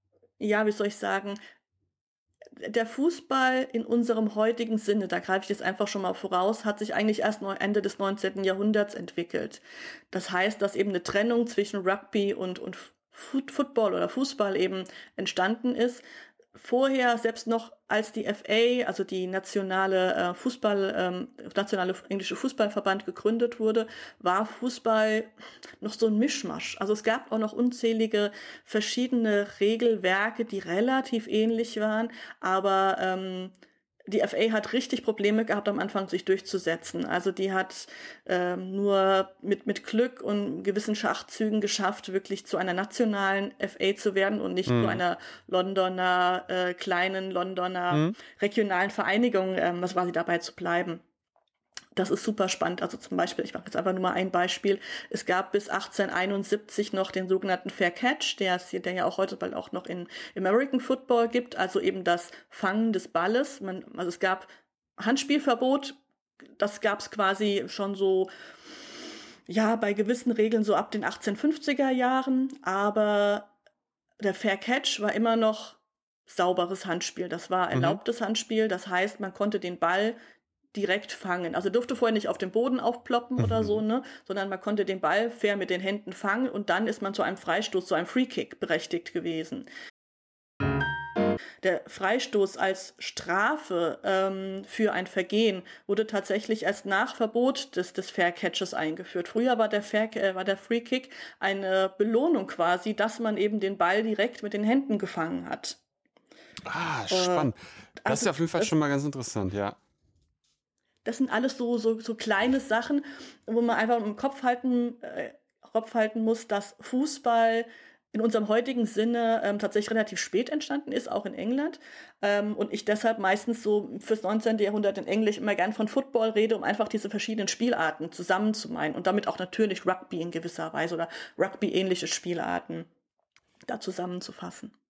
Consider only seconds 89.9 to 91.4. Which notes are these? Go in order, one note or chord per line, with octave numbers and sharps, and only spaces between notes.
D2 C#3
A#5 G6
G2 G#3 A#3 F4